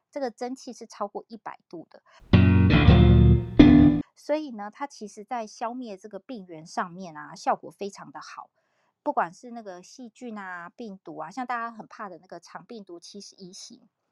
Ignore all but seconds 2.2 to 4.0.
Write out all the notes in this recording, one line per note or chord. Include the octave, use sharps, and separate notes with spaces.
F#2 A#2
A1 D2 D3
D2 A#2 F3 F#3
D1 E2 B3 D4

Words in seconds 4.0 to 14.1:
所以呢，它其实在消灭这个病原上面啊，效果非常的好。不管是那个细菌啊、病毒啊，像大家很怕的那个肠病毒七十一型，